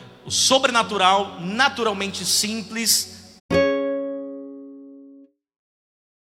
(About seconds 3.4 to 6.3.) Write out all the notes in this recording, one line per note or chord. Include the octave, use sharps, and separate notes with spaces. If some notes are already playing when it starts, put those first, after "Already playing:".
C#4 G#4 C#5